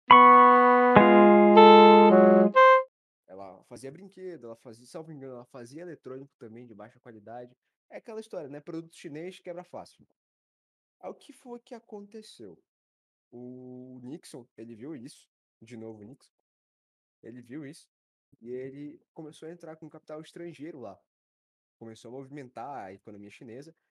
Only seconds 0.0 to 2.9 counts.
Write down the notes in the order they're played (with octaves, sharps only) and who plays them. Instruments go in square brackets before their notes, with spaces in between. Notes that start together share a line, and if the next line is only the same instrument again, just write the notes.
[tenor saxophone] B3 [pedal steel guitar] B5 C#6
[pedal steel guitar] G#3 F4
[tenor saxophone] A4
F#3
C5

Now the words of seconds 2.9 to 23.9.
ela fazia brinquedo, ela fazia, salvo engano, ela fazia eletrônico também de baixa qualidade. É aquela história, né? Produto chinês quebra fácil. Aí o que foi que aconteceu? O Nixon, ele viu isso, de novo o Nixon, ele viu isso, e ele começou a entrar com capital estrangeiro lá. Começou a movimentar a economia chinesa,